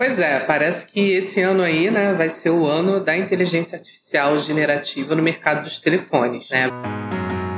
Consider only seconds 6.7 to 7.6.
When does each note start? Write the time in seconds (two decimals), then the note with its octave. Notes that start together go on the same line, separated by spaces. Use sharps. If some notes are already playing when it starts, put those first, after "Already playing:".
Already playing: B2 B3
6.84 G#2 G#3
7.11 F#2 F#3
7.30 F#2 F#3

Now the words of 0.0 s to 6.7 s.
Pois é, parece que esse ano aí, né, vai ser o ano da inteligência artificial generativa no mercado dos telefones, né?